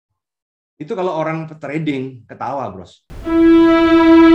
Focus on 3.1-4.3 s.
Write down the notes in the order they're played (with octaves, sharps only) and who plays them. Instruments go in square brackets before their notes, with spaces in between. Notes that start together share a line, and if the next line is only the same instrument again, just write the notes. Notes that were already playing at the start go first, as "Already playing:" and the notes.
[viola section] E4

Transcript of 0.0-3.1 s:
Itu kalau orang trading ketawa, bros.